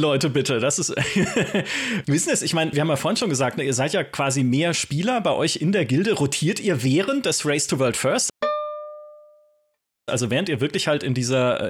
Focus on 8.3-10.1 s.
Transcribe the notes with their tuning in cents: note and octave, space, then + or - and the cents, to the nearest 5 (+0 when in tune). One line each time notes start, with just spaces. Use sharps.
D5 +35